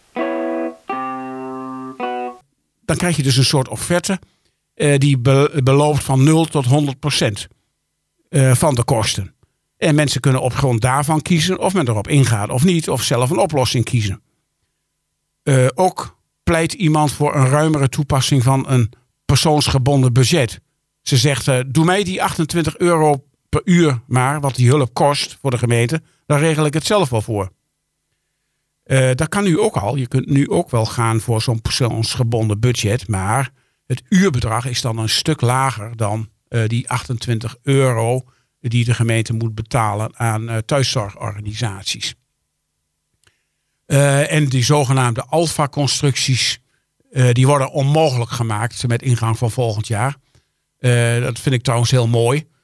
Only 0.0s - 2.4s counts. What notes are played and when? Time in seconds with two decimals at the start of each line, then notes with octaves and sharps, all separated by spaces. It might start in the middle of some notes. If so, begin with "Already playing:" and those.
0.16 B3 E4 C#5
0.90 C3 G4
2.00 B3 F#4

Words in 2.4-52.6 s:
dan krijg je dus een soort offerte die be belooft van 0 tot 100 procent van de kosten. En mensen kunnen op grond daarvan kiezen of men erop ingaat of niet, of zelf een oplossing kiezen. Uh, ook pleit iemand voor een ruimere toepassing van een persoonsgebonden budget. Ze zegt, uh, doe mij die 28 euro per uur maar, wat die hulp kost voor de gemeente, dan regel ik het zelf wel voor. Uh, dat kan nu ook al. Je kunt nu ook wel gaan voor zo'n persoonsgebonden budget, maar het uurbedrag is dan een stuk lager dan die 28 euro die de gemeente moet betalen aan uh, thuiszorgorganisaties. Uh, en die zogenaamde alfa-constructies, uh, die worden onmogelijk gemaakt met ingang van volgend jaar. dat vind ik trouwens heel mooi,